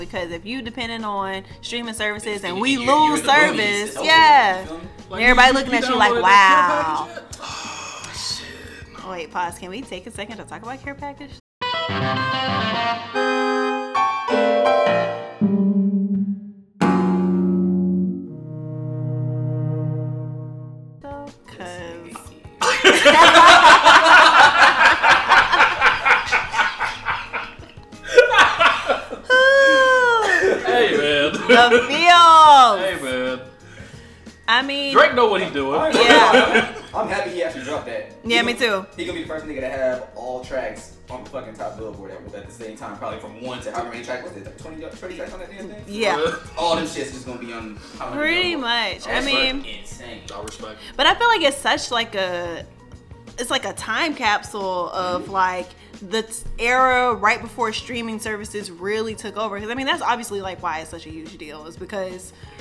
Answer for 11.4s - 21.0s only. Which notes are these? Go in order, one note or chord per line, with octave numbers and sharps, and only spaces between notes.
B4
E5
G2
C3
C5
C4
G2
A3
A#3
C4 G#4 D#6 G6
G5 A5 C#6
A3 C4 A#4 B4 D5 F5
E5 G5 C6
A#1
G3 G#3
F#2 A#2
B2 D#3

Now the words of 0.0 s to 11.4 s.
Because if you depending on streaming services and we You're- you're lose movies, service, yeah, you feel me? Like, everybody you- looking you at you like, wow. care package yet? Oh shit. no. Wait, pause. Can we take a second to talk about care package